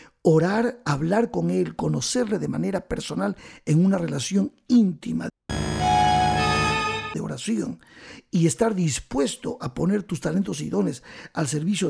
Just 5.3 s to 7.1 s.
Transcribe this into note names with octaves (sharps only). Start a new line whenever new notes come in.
G#1 D2 G#6
F#5 G#5
A4 D#6